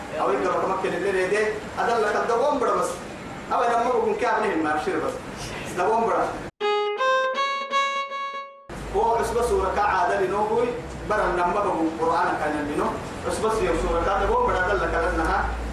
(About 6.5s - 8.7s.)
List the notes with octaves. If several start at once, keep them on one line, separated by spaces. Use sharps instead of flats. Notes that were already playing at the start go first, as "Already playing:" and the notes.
G#4
C5
C#5
C#5
C#5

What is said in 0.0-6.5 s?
أو يقدر تمكن اللي ريده أدلك الدوام بڑا بس. أو لما بقول كابنه ما بشير بس. دوام بڑا.